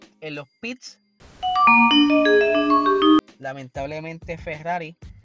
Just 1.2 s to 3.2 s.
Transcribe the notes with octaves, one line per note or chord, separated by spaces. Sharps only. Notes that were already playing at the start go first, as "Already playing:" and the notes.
F#5
D6
A#3
D4
D#5
G#4
E5
D4
C#6
G4
D#4